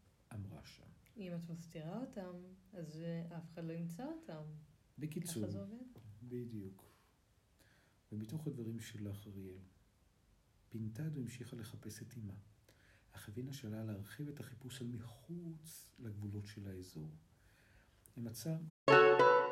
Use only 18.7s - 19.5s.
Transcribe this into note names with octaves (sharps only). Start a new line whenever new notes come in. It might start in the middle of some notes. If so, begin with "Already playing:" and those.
F#4 A4 C#5
B4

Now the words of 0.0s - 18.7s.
אמרה שם. אם את מסתירה אותם, אז אף אחד לא ימצא אותם. בקיצור, ככה זה עובד. בדיוק. ומתוך הדברים שלך, אריאל, פינטדו המשיכה לחפש את אמה. אך הבינה שעלה להרחיב את החיפוש אל מחוץ לגבולות של האזור. היא מצאה